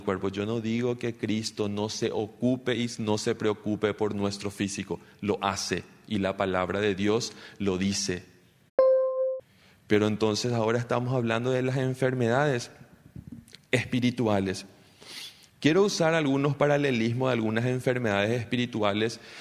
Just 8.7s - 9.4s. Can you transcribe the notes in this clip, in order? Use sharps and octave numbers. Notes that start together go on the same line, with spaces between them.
C5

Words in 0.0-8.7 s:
cuerpo. Yo no digo que Cristo no se ocupe y no se preocupe por nuestro físico. Lo hace y la palabra de Dios lo dice.